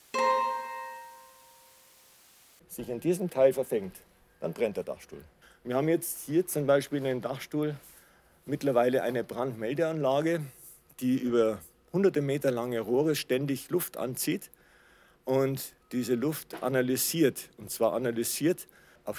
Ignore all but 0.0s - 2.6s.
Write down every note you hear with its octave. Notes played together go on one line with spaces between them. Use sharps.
C5 A#5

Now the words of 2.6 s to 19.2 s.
sich in diesem Teil verfängt, dann brennt der Dachstuhl. Wir haben jetzt hier zum Beispiel in den Dachstuhl mittlerweile eine Brandmeldeanlage die über hunderte Meter lange Rohre ständig Luft anzieht und diese Luft analysiert. Und zwar analysiert auf